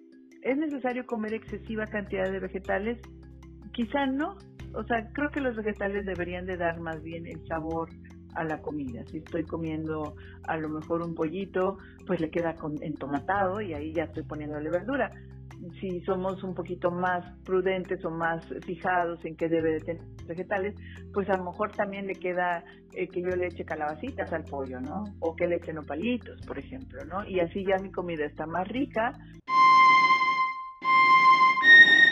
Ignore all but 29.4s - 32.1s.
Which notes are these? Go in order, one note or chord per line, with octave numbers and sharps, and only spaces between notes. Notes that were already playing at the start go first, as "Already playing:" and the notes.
C6
C6
A#6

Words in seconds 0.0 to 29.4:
¿Es necesario comer excesiva cantidad de vegetales? Quizá no. O sea, creo que los vegetales deberían de dar más bien el sabor a la comida. Si estoy comiendo a lo mejor un pollito, pues le queda con, entomatado y ahí ya estoy poniéndole verdura. Si somos un poquito más prudentes o más fijados en qué debe de tener vegetales, pues a lo mejor también le queda eh, que yo le eche calabacitas al pollo, ¿no? O que le eche nopalitos, por ejemplo, ¿no? Y así ya mi comida está más rica